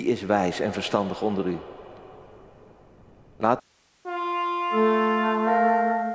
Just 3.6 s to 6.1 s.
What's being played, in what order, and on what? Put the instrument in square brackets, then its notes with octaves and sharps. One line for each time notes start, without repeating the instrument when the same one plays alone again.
[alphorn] F4
[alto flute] A3 [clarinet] A4
[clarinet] A#4 [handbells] F5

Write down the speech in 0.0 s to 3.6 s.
is wijs en verstandig onder u? Laat